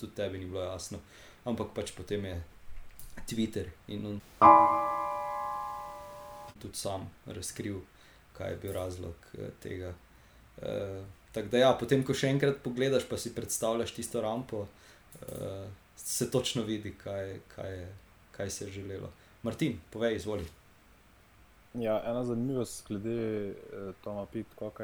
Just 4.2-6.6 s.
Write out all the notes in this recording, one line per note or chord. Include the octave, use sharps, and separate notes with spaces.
D5 G#5 B5 C6 D6